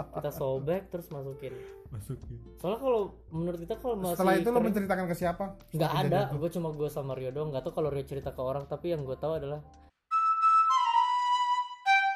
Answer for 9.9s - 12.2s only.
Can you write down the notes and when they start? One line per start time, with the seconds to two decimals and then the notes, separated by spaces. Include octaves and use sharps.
10.11 E6
10.41 E6
10.69 C6
10.77 B5
10.85 A#5
10.94 B5
11.86 G5